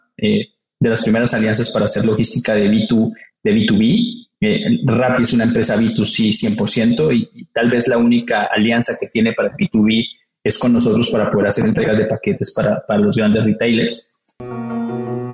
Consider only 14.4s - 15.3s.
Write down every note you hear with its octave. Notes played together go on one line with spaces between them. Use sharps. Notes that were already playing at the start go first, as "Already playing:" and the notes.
Already playing: B2
A#3
A#3
B2
B2